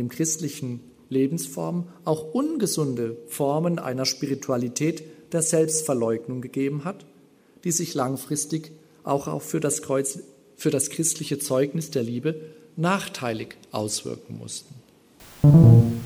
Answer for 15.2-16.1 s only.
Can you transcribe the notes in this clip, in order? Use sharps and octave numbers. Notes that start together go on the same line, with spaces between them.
D3
E3
A#2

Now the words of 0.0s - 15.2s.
im christlichen Lebensform auch ungesunde Formen einer Spiritualität der Selbstverleugnung gegeben hat, die sich langfristig auch für das, Kreuz, für das christliche Zeugnis der Liebe nachteilig auswirken mussten.